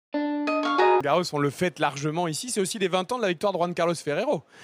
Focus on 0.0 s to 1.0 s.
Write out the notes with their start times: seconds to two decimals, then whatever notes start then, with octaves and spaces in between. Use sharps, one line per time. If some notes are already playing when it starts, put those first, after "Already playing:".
0.14 D4
0.47 D#5
0.63 C#5 F5 C#6
0.78 F#4 G#4 D#5 A#5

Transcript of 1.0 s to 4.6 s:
Garros, on le fête largement ici. C'est aussi les 20 ans de la victoire de Juan Carlos Ferrero,